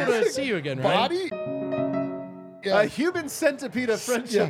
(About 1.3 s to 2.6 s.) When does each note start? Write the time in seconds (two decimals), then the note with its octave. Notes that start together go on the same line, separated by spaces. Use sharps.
1.31 F#3 D#5
1.46 C#3
1.61 F#3
1.72 D#5
1.77 C#3 E5
1.93 F#3 E5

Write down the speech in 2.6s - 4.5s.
Yeah. A human centipede of friendship Yeah.